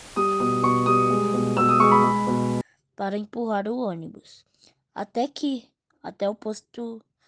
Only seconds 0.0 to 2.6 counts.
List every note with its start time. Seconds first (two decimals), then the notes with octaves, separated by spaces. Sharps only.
0.16 G3 D#6
0.40 B2 D#6
0.63 B2 C#6
0.86 G3 D#6
1.10 G#3
1.33 B2
1.57 B2 E6
1.69 D#6
1.80 G#3 C#6
1.91 B5
2.04 G#3
2.27 B2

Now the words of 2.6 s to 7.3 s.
para empurrar o ônibus, até que até o posto